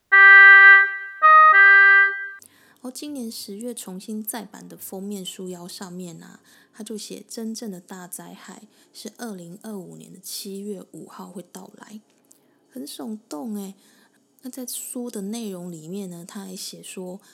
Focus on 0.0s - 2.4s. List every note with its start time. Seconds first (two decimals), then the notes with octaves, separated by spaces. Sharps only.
0.13 G4
1.23 D#5
1.53 G4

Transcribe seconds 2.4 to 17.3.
然后今年十月重新再版的封面书腰上面呢，他就写真正的大灾害是二零二五年的七月五号会到来，很耸动诶。那在书的内容里面呢，他还写说